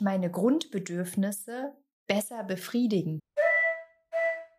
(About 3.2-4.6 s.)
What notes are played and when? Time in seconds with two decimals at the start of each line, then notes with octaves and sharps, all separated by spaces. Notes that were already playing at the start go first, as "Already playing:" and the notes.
3.37 D5
3.41 E5
4.12 E5